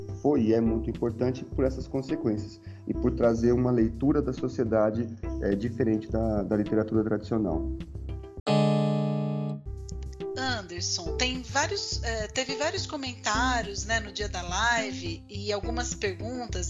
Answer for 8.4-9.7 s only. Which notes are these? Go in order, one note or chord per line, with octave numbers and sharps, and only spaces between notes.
D3 G#3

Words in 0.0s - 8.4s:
foi e é muito importante por essas consequências e por trazer uma leitura da sociedade é, diferente da, da literatura tradicional.